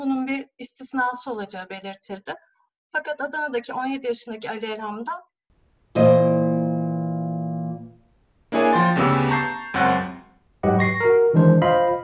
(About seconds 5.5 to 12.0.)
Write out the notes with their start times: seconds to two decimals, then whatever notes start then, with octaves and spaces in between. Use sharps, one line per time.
5.95 A#2 E3 A#3 C5 D#5
8.52 A#3 D4 E4 G#4 C#5 G#5
8.73 F3 G5 C6 A6
8.96 D2 C#3 B3 G4 E6
9.29 A5 A#5 C#6 G6 C7
9.74 C#2 F#2 C4 F#5 A6
10.63 G#2 F#3 G4 B4 D#5 F#5
10.79 C#6 A#6 C7
11.00 F#4 A#4
11.34 D#3 E3 G#3 D4 C5
11.62 F4 C5 D#5 F5 B5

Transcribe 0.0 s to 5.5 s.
bunun bir istisnası olacağı belirtildi. Fakat Adana'daki 17 yaşındaki Ali Elham'dan